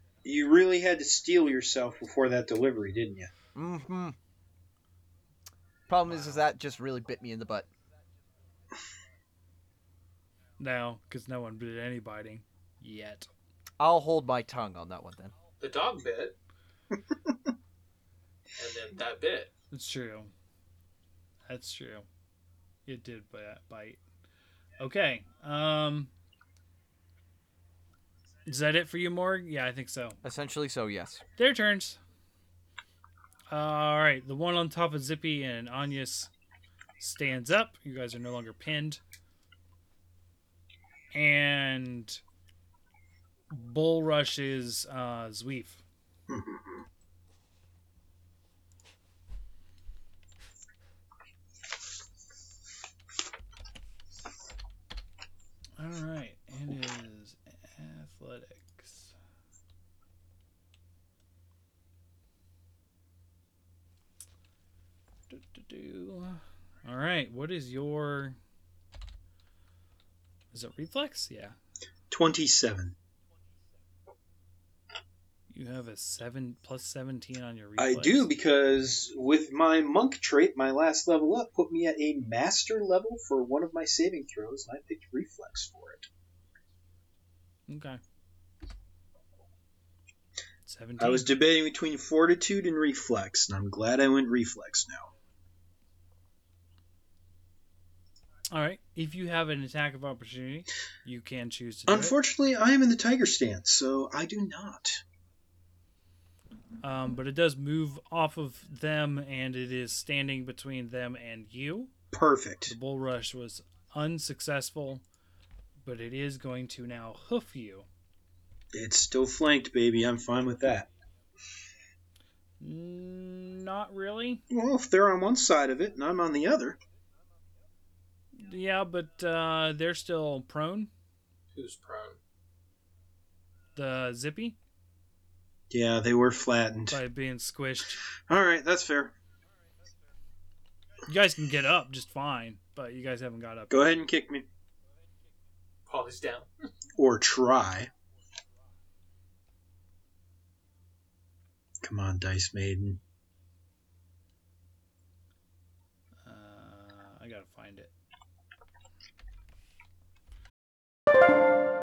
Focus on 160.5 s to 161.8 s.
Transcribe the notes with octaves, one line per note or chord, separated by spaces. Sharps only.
D5
C5
F5
D4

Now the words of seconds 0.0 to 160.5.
You really had to steel yourself before that delivery, didn't you? Mm-hmm. Problem is, is that just really bit me in the butt. No, because no one did any biting yet. I'll hold my tongue on that one then. the dog bit, and then that bit. That's true. That's true. It did bite. Okay. Um. Is that it for you, Morg? Yeah, I think so. Essentially, so yes. Their turns. All right. The one on top of Zippy and Anyas stands up. You guys are no longer pinned. And Bull rushes uh, Zweev. All right, it is athletics. Do, do, do. All right, what is your? Is it reflex? Yeah, 27. You have a seven plus seventeen on your Reflex. I do because with my monk trait, my last level up put me at a master level for one of my saving throws, and I picked reflex for it. Okay. Seventeen. I was debating between fortitude and reflex, and I'm glad I went reflex now. All right. If you have an attack of opportunity, you can choose to. Do it. Unfortunately, I am in the tiger stance, so I do not. Um, but it does move off of them, and it is standing between them and you. Perfect. The bull rush was unsuccessful, but it is going to now hoof you. It's still flanked, baby. I'm fine with that. Mm, Not really. Well, if they're on one side of it and I'm on the other, Yeah, but uh, they're still prone. Who's prone? The zippy yeah, they were flattened. by being squished. All right, that's fair. You guys can get up just fine, but you guys haven't got up. Go ahead and kick me. Polly's down. Or try. Come on, Dice Maiden. Uh, I gotta find it.